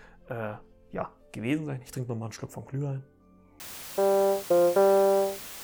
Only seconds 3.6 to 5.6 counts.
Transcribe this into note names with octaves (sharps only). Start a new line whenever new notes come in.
G3
F3
G3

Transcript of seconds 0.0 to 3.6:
äh, ja, gewesen sein. Ich trinke nochmal einen Schluck vom Glühwein.